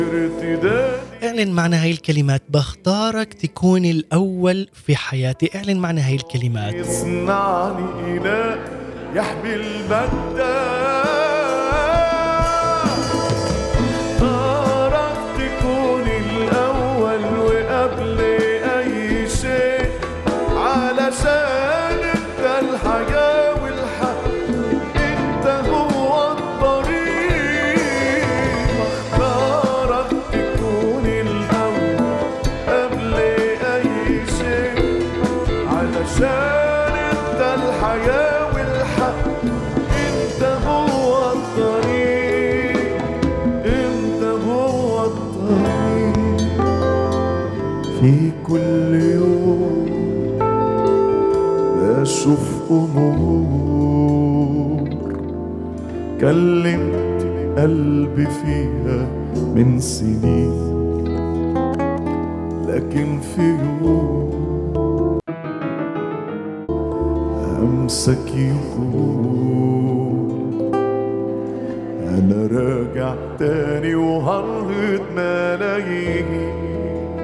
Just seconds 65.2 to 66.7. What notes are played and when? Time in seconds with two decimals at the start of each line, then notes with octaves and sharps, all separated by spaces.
65.27 E3 E4
65.44 E3 D#4
65.61 E3 C#4
65.78 E3 D4
65.95 E3 G#4
66.11 E3 A4
66.28 G#2 A#4
66.45 D#3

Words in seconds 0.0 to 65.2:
اعلن معنى هاي الكلمات بختارك تكون الأول في حياتي. اعلن معنى هاي الكلمات. يصنعني إله يحمي المجد امور كلمت قلبي فيها من سنين لكن في يوم